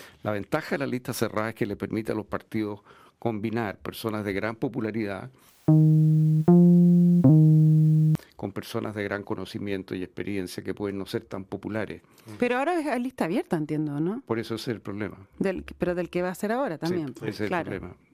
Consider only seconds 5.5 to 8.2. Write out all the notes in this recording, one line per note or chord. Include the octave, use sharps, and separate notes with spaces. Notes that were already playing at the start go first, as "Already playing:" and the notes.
D#3
F3
C3
D#3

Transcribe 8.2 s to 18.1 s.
con personas de gran conocimiento y experiencia que pueden no ser tan populares. Pero ahora es lista abierta, entiendo, ¿no? Por eso es el problema. Del, pero del que va a ser ahora también. ese es el problema